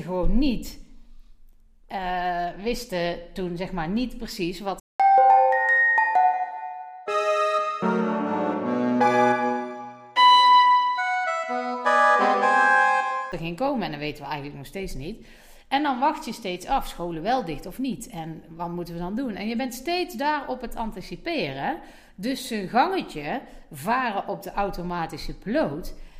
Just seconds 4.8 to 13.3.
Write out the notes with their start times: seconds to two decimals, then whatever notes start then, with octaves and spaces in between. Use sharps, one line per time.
5.00 G5
5.18 C5
5.30 A5
5.52 A#6
5.69 A#6
5.98 A5
6.15 F#5
7.08 G#4 D#5 D#6 E6
7.82 F#3 A3 A#4
8.01 D4
8.23 G#2 D4
8.61 B2
9.00 B2 B4 G#5 D6
10.17 B5
10.98 F#5
11.27 E5
11.49 B3
11.85 B4 D5 D#5 G#5
12.19 G#3 B3 C4 G4
12.42 C5 G5 G#5